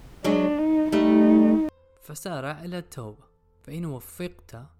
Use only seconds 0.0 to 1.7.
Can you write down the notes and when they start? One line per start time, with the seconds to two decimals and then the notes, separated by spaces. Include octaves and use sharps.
0.24 F#3 G#3 D4
0.58 D#4
0.92 G3 A3 D#4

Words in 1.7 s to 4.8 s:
فسارع إلى التوبة. فإن وفقت